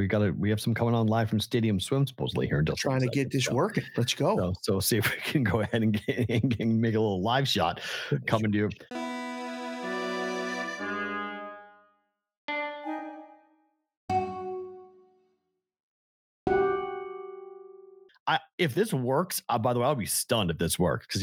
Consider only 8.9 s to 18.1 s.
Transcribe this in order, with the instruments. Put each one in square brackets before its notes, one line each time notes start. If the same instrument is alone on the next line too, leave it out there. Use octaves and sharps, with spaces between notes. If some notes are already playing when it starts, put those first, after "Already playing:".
[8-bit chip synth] B3 E4
[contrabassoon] F#3 [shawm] D5
[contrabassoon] G2 [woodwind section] G#3
[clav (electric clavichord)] D4
[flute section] D#4 G5 G#5
[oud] F#4
[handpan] F#4 G4 F#5